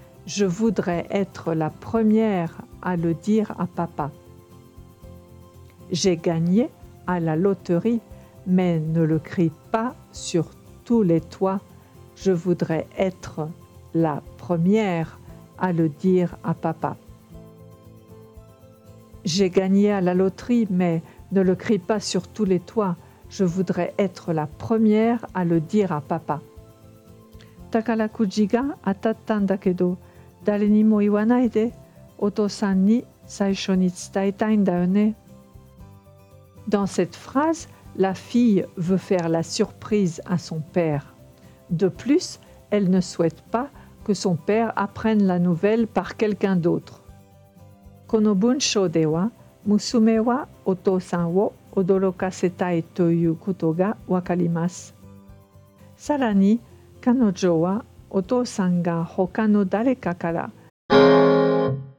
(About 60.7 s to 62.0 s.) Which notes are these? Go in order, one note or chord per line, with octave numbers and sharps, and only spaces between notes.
E3 F3 G#3 C4 A#4 C#5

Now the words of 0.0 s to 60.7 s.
Je voudrais être la première à le dire à papa. J'ai gagné à la loterie, mais ne le crie pas sur tous les toits. Je voudrais être la première à le dire à papa. J'ai gagné à la loterie, mais ne le crie pas sur tous les toits. Je voudrais être la première à le dire à papa. Takarakuji ga atatta n da kedo, dare ni ni saisho. Dans cette phrase, la fille veut faire la surprise à son père. De plus, elle ne souhaite pas que son père apprenne la nouvelle par quelqu'un d'autre. Kono bunsho de wa, musume wa oto-san wo odorokasetai toyu koto ga wakarimasu. Sarani, kanojo wa oto-san ga hoka no dareka kara